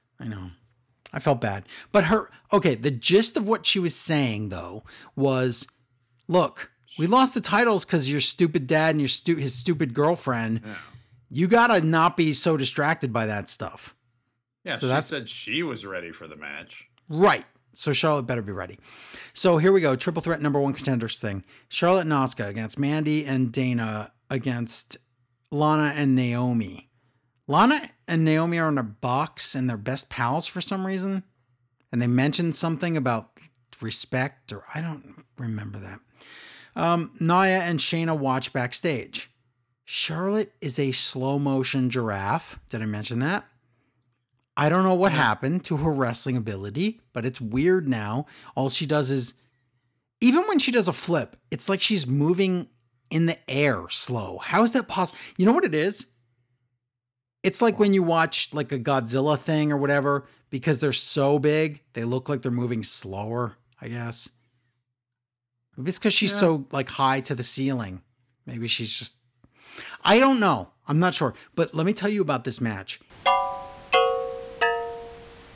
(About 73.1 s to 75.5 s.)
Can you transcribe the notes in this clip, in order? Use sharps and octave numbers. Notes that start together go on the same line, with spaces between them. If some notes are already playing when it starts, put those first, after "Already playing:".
C#5 F#5 G5 B5 D6
A#4 C5 F#5 C#6 D#7 E7
A#4 F5 A#5 G#6 A6